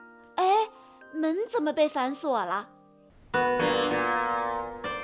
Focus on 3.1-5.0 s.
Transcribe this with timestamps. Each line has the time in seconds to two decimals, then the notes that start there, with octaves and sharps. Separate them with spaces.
3.34 B3 F#4
3.59 G2 A#2 A#3
3.91 A#2
4.84 C5 D5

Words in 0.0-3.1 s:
哎，门怎么被反锁了？